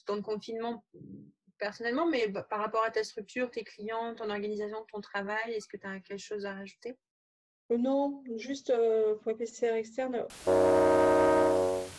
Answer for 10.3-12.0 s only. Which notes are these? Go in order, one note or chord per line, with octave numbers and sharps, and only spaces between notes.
F#2 D#4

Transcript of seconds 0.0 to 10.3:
temps de confinement personnellement, mais bah, par rapport à ta structure, tes clients, ton organisation, ton travail, est-ce que tu as quelque chose à rajouter? Euh, Non, juste euh, pour les PCR externe,